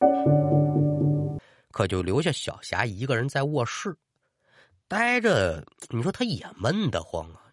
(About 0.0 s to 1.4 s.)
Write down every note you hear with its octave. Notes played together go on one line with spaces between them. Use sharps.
C#4 D5 F#5
D3
D3
D3
D3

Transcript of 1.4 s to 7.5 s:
可就留下小霞一个人在卧室待着。你说她也闷得慌啊！